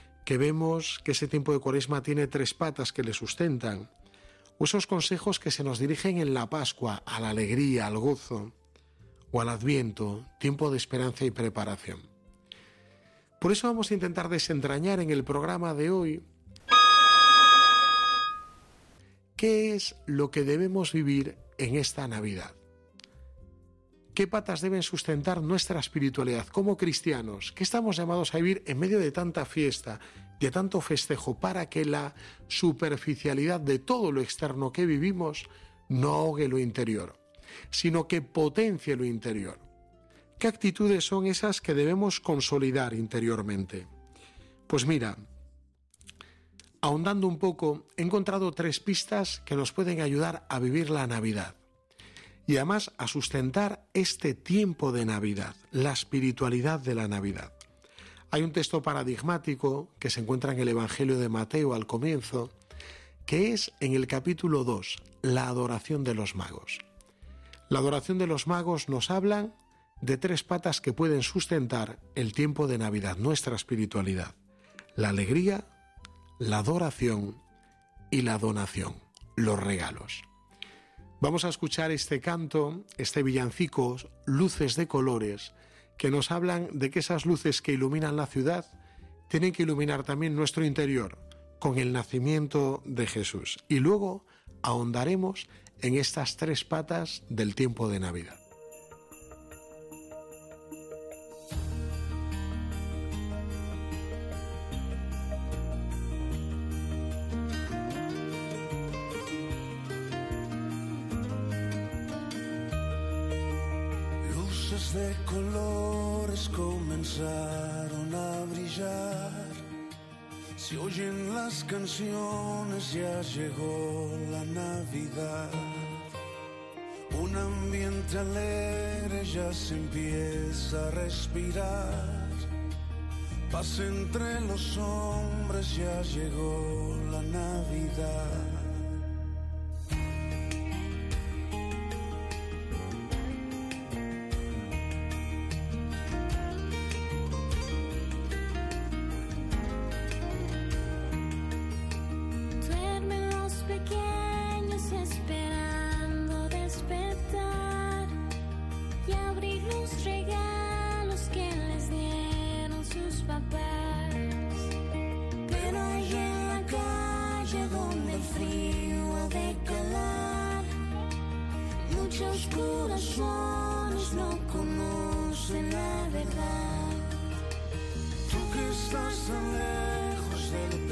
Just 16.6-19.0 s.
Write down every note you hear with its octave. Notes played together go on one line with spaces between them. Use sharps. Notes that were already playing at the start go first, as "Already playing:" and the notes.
D#6 G#6